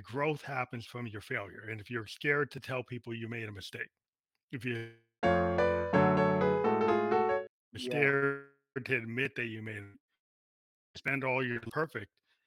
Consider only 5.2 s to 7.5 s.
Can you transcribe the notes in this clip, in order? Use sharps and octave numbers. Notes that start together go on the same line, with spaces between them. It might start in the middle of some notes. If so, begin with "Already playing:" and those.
F2 F3 A3 C#5 F5
B4 D5
F#2 D3 F#3 A3 A4 C#5
A4 C#5
G#4 B4
A2 G#3 F#4 A4
A4
F4 G#4
F#4 A4
C#5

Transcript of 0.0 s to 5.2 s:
growth happens from your failure and if you're scared to tell people you made a mistake if you're